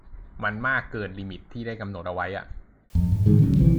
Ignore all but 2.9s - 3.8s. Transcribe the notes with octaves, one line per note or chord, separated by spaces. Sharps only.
F2
G#2
A2 D3 D#3 G#3
D1 D3 F#3 C#4
A#1 C3 E3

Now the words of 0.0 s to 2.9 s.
มันมากเกิน limit ที่ได้กำหนดเอาไว้อะ